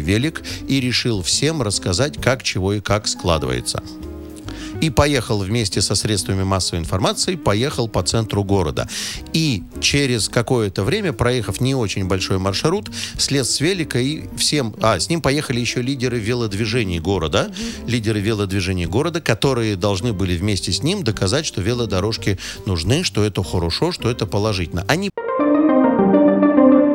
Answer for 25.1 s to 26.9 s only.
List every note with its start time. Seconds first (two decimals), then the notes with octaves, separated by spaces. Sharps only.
25.18 A#4
25.28 C5
25.39 D4 D5
25.55 D#4 D#5
25.69 C4 C5
25.84 A#3 A#4
25.99 G3 G4
26.13 D4 D5
26.28 D4 D5
26.42 D4 D5
26.57 C4 C5
26.72 D4 D5